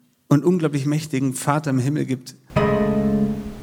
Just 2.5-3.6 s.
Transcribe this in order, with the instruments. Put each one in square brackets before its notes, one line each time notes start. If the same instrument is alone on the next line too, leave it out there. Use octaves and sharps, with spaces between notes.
[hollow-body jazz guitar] C#2 G#3 A3 D#5 B5